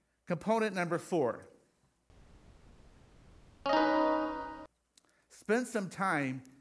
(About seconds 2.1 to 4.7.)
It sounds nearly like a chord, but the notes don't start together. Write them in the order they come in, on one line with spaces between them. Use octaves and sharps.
C#4 D#5 D#4 B4